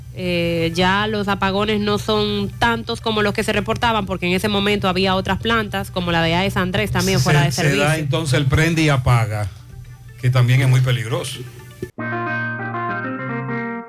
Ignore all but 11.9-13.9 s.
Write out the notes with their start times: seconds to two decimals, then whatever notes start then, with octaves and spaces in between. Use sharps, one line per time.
11.98 A#2 D#4
12.12 F4
12.26 A#2 D#4
12.59 A#2 G4
12.74 F4
12.89 G3 D#4
13.04 C4
13.19 C3 C4
13.29 A#3
13.48 G3 A#3